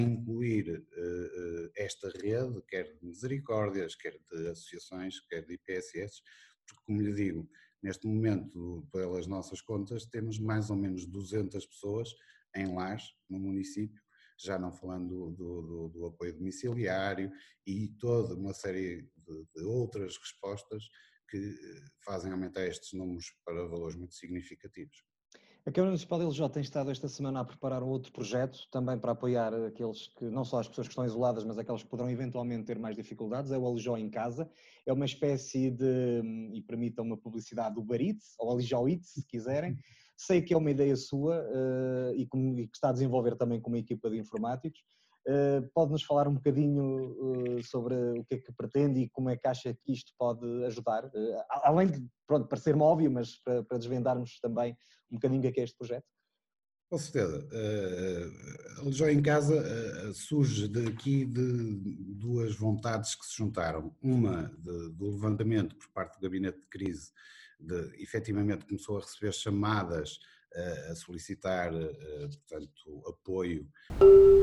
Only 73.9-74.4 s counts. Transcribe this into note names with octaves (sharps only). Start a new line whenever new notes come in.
G4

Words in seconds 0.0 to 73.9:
incluir uh, esta rede, quer de misericórdias, quer de associações, quer de IPSS, porque, como lhe digo, neste momento, pelas nossas contas, temos mais ou menos 200 pessoas em lares no município, já não falando do, do, do apoio domiciliário e toda uma série de, de outras respostas que eh, fazem aumentar estes números para valores muito significativos. A Câmara Municipal de LJ tem estado esta semana a preparar outro projeto, também para apoiar aqueles que, não só as pessoas que estão isoladas, mas aquelas que poderão eventualmente ter mais dificuldades, é o Alijó em Casa. É uma espécie de, e permitam uma publicidade, do Baritz, ou Alijó se quiserem. Sei que é uma ideia sua uh, e, como, e que está a desenvolver também com uma equipa de informáticos. Eh, pode-nos falar um bocadinho eh, sobre o que é que pretende e como é que acha que isto pode ajudar? Eh, além de, pronto, parecer-me óbvio, mas para, para desvendarmos também um bocadinho o que é este projeto. Com certeza. Uh, já em casa uh, surge daqui de duas vontades que se juntaram. Uma de, do levantamento por parte do gabinete de crise, de, efetivamente começou a receber chamadas uh, a solicitar, portanto, apoio